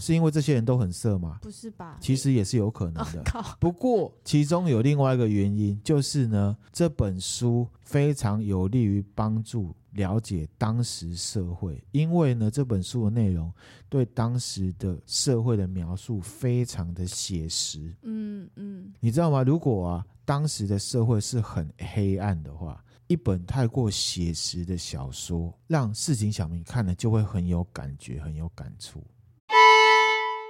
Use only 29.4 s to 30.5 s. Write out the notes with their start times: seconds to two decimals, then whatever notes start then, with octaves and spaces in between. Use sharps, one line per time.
29.51 A4 B5